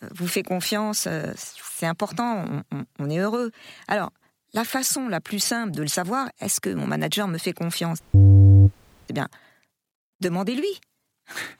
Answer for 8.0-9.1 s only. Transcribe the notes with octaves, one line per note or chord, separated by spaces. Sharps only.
G2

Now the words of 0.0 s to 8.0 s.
vous fait confiance, euh, c'est important, on, on, on est heureux. Alors, la façon la plus simple de le savoir, est-ce que mon manager me fait confiance?